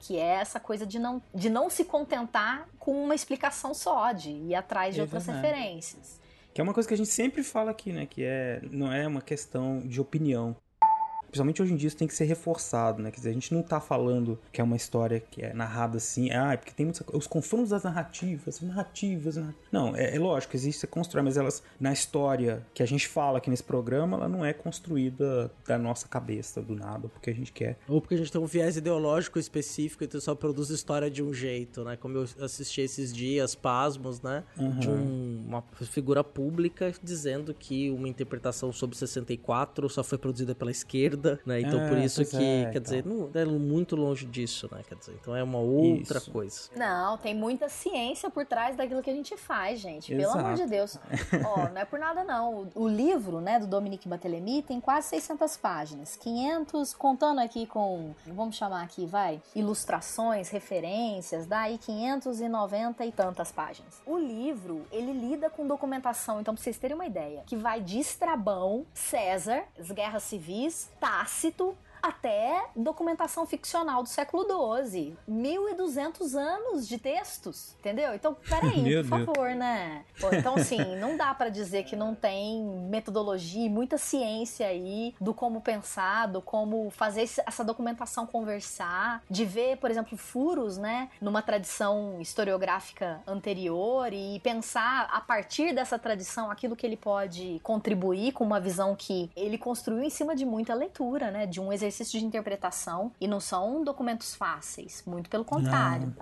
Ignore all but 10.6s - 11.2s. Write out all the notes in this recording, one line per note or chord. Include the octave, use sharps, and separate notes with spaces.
A5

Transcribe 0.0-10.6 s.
Que é essa coisa de não, de não se contentar com uma explicação só, de ir atrás de É outras verdade. referências. Que é uma coisa que a gente sempre fala aqui, né? Que é, não é uma questão de opinião.